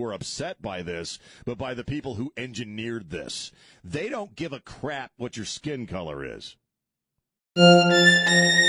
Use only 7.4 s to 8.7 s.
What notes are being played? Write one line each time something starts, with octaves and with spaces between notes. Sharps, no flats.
F3 F6
A6
F3 A#6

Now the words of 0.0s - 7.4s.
are upset by this, but by the people who engineered this. They don't give a crap what your skin color is.